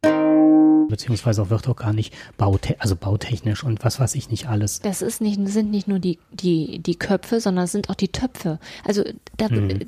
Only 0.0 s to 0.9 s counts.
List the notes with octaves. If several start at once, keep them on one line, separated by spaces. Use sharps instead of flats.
D#3 C4 D#4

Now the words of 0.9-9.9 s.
beziehungsweise auch wird auch gar nicht baute also bautechnisch und was weiß ich nicht alles. Das ist nicht, sind nicht nur die, die, die Köpfe, sondern es sind auch die Töpfe. Also da, Mhm.